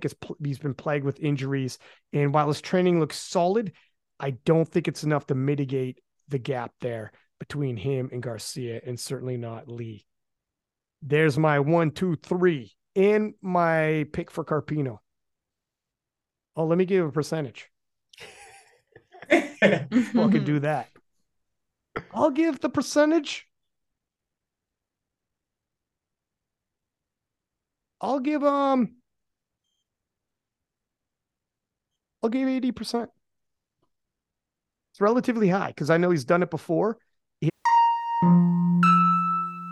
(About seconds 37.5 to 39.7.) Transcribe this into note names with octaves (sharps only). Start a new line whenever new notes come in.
A#5
F3
E6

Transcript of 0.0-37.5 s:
it's he's been plagued with injuries. And while his training looks solid, I don't think it's enough to mitigate the gap there between him and Garcia, and certainly not Lee. There's my one, two, three, and my pick for Carpino. Oh, let me give a percentage. Fucking do that. I'll give the percentage. I'll give um I'll give 80%. It's relatively high because I know he's done it before. He